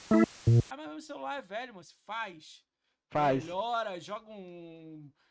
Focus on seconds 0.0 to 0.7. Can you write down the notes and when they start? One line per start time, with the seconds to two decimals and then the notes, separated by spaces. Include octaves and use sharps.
0.11 A3 E4
0.47 A#2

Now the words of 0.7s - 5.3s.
Ah, mas meu celular é velho, mas faz. Faz. Melhora, joga um,